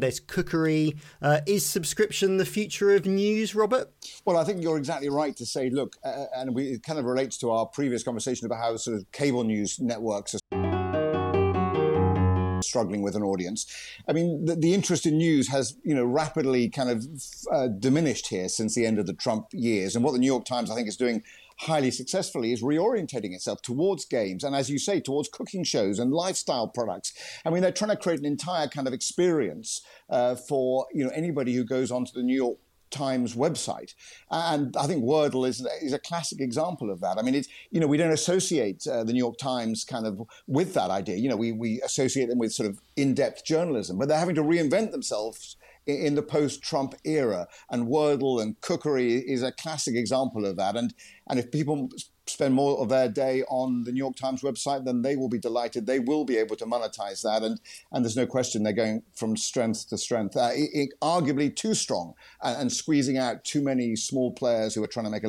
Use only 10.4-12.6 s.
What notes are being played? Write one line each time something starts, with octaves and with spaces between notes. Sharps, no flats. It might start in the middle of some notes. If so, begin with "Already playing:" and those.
F#2 G4
E4
F#3 F#4
D#3 D#4
F#2 F#4
F#2 G4
F#3 F#4
D#3 G4
F#2
F#2
F#3